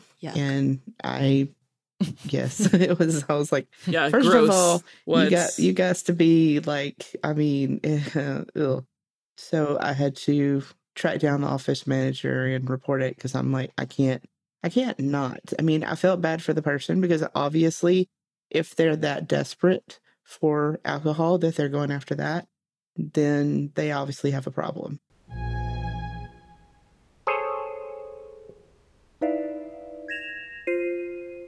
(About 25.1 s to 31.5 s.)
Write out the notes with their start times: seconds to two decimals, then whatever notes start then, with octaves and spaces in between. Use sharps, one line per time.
25.30 A#1 E3 G#5
27.27 G#4 A4 C5 C#5
29.21 D#4 E4 B4 D5 E5 F5
30.08 G#6 A#6 E7 F7
30.67 F4 C5 C7 D#7